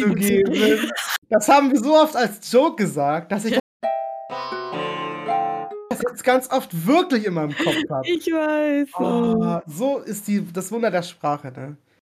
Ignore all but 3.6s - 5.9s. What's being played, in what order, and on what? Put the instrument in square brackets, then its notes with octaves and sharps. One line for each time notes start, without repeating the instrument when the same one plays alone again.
[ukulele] D#5 E5 G5
[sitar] C3 B3
[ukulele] F#4
[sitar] A2 D3 F3
[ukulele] A4 F5 G5
G#4